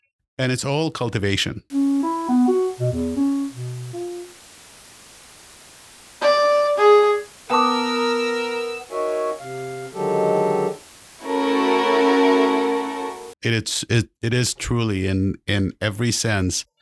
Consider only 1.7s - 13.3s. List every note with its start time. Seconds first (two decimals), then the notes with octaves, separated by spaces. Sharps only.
1.71 C#4
2.03 E4
2.29 B3
2.48 F#4
2.80 B2
2.92 E2
3.16 C#4
3.52 B2
3.93 F4
6.21 D5
6.77 G#4
7.50 B3 A#4 G5 A5 D6 E6
8.91 D#4 F#4 A#4 C#5 E5 G#5
9.40 C3 F5
9.94 D3 D#3 F#3 G#3 G4 A4
11.24 A3 C#4 E4 F#4 A4 A#4